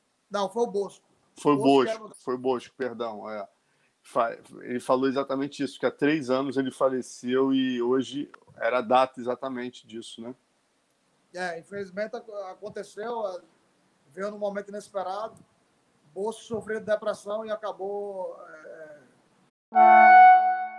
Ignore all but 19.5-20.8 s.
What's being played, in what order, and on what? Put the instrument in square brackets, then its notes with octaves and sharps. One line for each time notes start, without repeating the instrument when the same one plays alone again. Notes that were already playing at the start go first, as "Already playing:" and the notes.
[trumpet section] A3 F4 F#5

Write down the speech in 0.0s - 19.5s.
Não, foi o Bosco. Foi o Bosco, Bosco foi Bosco, perdão. É. Ele falou exatamente isso, que há três anos ele faleceu e hoje era a data exatamente disso, né? É, infelizmente aconteceu, veio num momento inesperado. Bosco sofreu de depressão e acabou é,